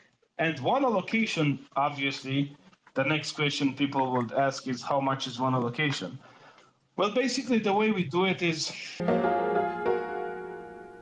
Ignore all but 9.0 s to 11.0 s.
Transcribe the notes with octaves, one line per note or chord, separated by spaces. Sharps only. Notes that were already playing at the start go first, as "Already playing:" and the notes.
Already playing: F3 G#3
F#3 A#3
F4 G#4
F4 G#4
F#4 A#4